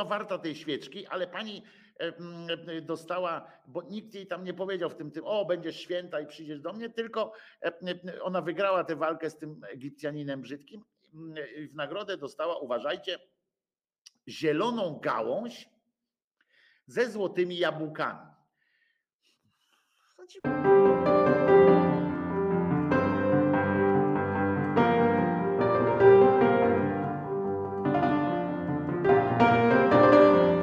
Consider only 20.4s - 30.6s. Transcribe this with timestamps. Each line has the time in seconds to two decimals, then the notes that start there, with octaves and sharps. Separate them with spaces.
20.44 D3 C4 C5
20.64 G3 G4
20.85 F2 C4 C5
21.05 G3 D4 D5
21.26 D3 C4 C5
21.47 F2 G3 G4
21.67 F2 D4 D5
21.88 D3
22.09 F2
22.30 G3
22.50 F2
22.71 D3
22.91 G2 C4 C5
23.12 G2
23.32 D3
23.54 G2
23.74 G3
23.95 D3
24.15 G2
24.35 G2
24.56 D3
24.76 F3 A#3 A#4
24.97 G2
25.18 F3
25.39 G3
25.59 A#2 D5
25.75 C5
25.80 A#2
25.87 A#4
26.00 A#2 G3 G4
26.21 G3 C4 C5
26.41 A#2 A#3 A#4
26.62 G2 F4
26.82 D3
27.03 D3
27.24 G3
27.44 G2
27.65 G3
27.85 D3 D4
27.94 F4
28.03 D3 D4
28.27 F3
28.47 F2
28.68 D3
28.89 F3
29.04 G4
29.09 A#2 F4
29.30 A#2
29.40 A#3 A#4
29.50 A#2
29.70 G3 C4 C5
29.91 A#2 D4 D5
30.03 C5
30.12 G3 D4 D5
30.33 F2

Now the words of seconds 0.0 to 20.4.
warta tej świeczki, ale pani e, m, dostała, bo nikt jej tam nie powiedział w tym, tym, o, będziesz święta i przyjdziesz do mnie, tylko e, ona wygrała tę walkę z tym Egipcjaninem brzydkim i w nagrodę dostała, uważajcie, zieloną gałąź ze złotymi jabłkami. Znaczy